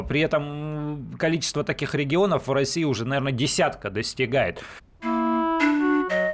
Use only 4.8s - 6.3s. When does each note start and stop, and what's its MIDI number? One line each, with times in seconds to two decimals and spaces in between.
5.03 5.40 58
5.03 5.75 64
5.60 6.01 62
5.80 6.08 66
6.10 6.26 54
6.10 6.30 75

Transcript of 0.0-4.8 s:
При этом количество таких регионов в России уже, наверное, десятка достигает.